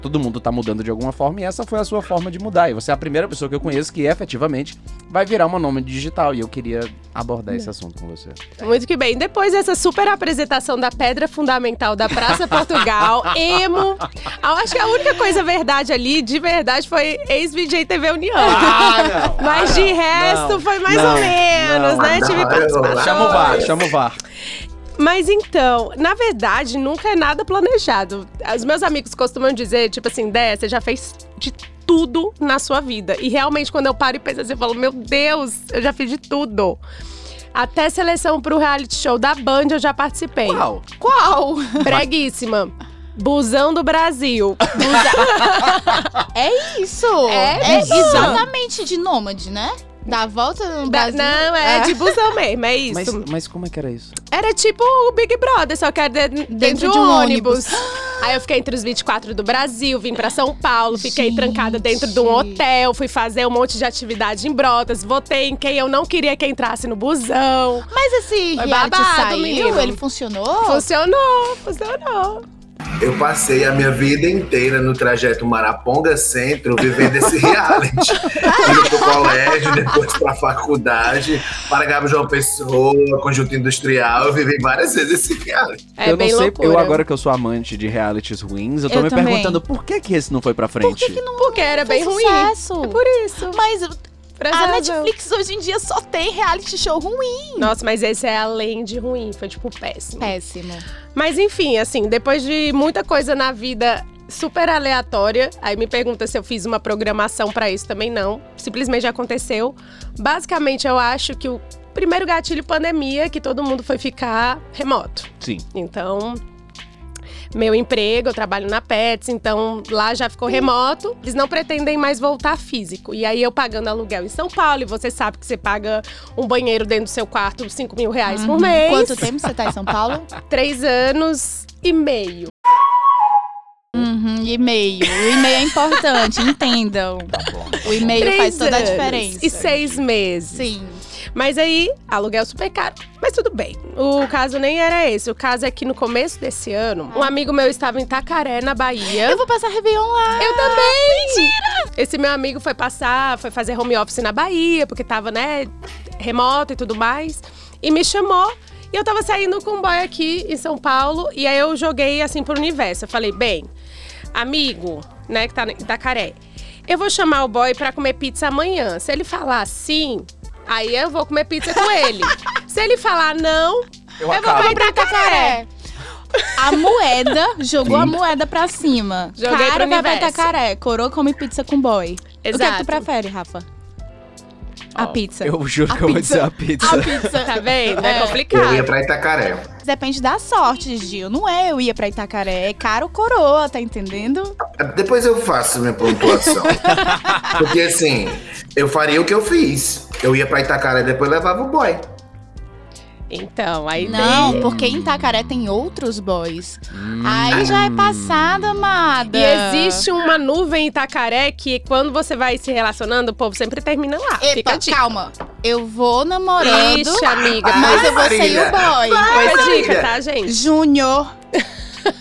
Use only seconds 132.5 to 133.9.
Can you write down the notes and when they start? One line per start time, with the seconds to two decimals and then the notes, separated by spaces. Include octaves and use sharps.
132.65 B5
132.77 C#6
132.89 B5
133.01 C#6
133.11 B5
133.20 G#5